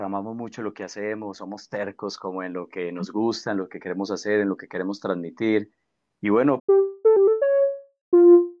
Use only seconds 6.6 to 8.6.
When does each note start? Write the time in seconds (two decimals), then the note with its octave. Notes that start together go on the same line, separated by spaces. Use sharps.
6.68 G4
7.05 A4
7.16 G4
7.27 A4
7.42 C#5
8.13 F4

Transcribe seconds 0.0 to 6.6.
amamos mucho lo que hacemos, somos tercos como en lo que nos gusta, en lo que queremos hacer, en lo que queremos transmitir. Y bueno,